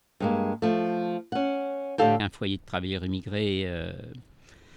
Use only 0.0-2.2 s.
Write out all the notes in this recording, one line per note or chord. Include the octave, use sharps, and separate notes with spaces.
G2 G#3 A#3
F3 A3
C#4 F#5
A2 D3 G4 A4 F5 G5